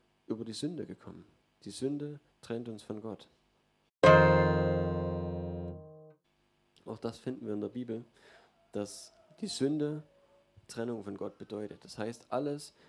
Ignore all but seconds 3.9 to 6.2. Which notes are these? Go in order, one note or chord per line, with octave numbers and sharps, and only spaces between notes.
F2 D#3 C5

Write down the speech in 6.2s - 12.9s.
Auch das finden wir in der Bibel, dass die Sünde Trennung von Gott bedeutet. Das heißt, alles,